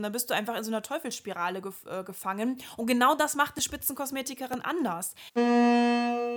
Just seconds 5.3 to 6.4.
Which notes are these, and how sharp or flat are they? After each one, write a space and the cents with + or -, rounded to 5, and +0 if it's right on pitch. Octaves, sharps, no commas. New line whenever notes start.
A#3 +45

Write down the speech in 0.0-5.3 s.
Und dann bist du einfach in so einer Teufelsspirale gef äh, gefangen. Und genau das macht eine Spitzenkosmetikerin anders.